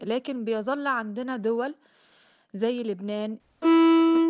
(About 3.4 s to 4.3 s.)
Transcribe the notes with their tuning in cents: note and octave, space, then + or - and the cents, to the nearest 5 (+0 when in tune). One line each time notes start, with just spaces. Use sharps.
E4 -5